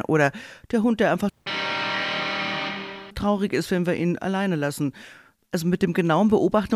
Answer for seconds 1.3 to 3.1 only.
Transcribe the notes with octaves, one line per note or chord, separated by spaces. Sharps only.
G3 D#4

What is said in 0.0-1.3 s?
oder der Hund, der einfach